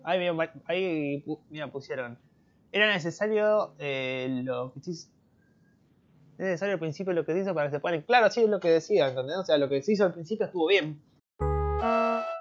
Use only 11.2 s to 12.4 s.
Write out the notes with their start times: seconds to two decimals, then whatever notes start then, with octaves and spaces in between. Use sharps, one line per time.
11.41 D2 G#4 B4
11.82 A#3 E5 F#5